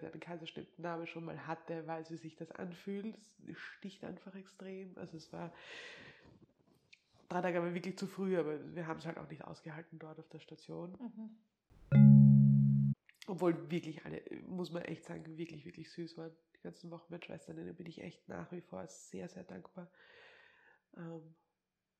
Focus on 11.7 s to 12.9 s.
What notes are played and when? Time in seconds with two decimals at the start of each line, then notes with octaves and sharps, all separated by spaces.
11.92 C#3 G#3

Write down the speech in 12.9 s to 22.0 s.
Obwohl wirklich alle, muss man echt sagen, wirklich, wirklich süß waren. Die ganzen Wochenbettschwestern, denen bin ich echt nach wie vor sehr, sehr dankbar. Ähm,